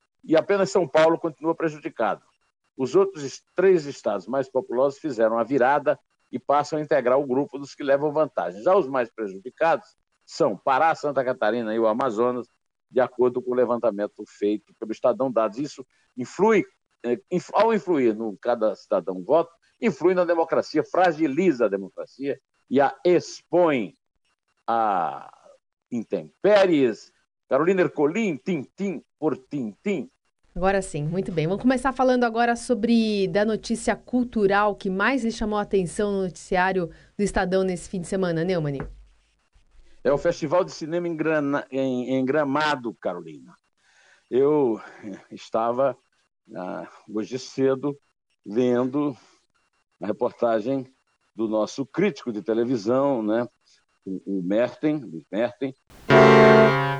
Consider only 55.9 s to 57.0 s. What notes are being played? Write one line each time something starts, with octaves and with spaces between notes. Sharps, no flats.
C#3 A3 F#4 G4 A#4 C5 E5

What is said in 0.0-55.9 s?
e apenas São Paulo continua prejudicado. Os outros três estados mais populosos fizeram a virada e passam a integrar o grupo dos que levam vantagem. Já os mais prejudicados são Pará, Santa Catarina e o Amazonas, de acordo com o levantamento feito pelo Estadão Dados. Isso influi, é, ao influir no cada cidadão voto, influi na democracia, fragiliza a democracia e a expõe a intempéries. Carolina Ercolim, tintim por tintim. Agora sim, muito bem. Vamos começar falando agora sobre da notícia cultural que mais lhe chamou a atenção no noticiário do Estadão nesse fim de semana, Neumann. É o Festival de Cinema em, Grana, em, em Gramado, Carolina. Eu estava ah, hoje cedo vendo a reportagem do nosso crítico de televisão, né, o, o Merten, Merten,